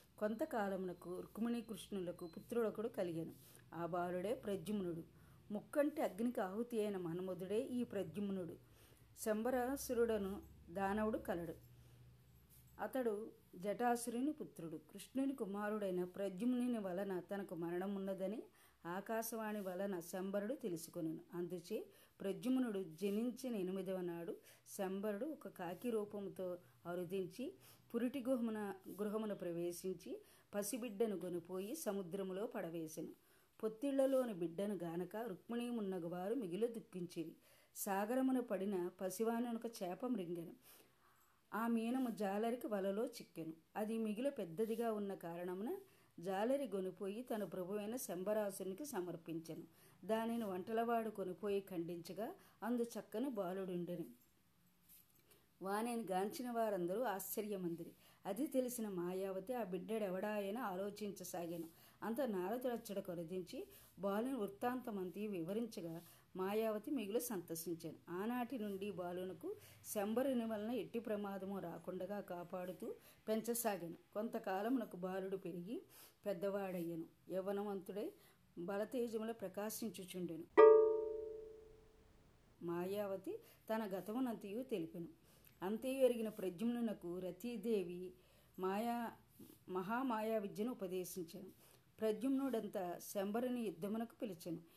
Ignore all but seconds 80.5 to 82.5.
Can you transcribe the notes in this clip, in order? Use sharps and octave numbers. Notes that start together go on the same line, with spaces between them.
F4 G#4 A4 D5 A#5